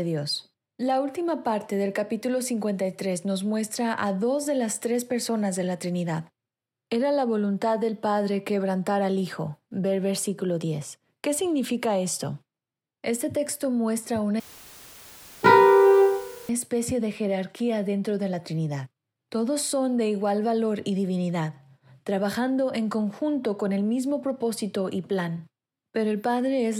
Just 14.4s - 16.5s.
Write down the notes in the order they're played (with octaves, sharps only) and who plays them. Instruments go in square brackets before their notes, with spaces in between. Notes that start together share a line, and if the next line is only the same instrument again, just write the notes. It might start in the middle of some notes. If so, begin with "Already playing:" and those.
[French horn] G4 [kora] A#4 B4